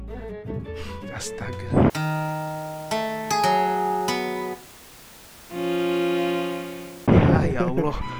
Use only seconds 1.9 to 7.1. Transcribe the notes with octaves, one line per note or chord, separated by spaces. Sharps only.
D#3
A3
G#4
F#3
B3
F3 C#4 F4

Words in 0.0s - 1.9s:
Astaga.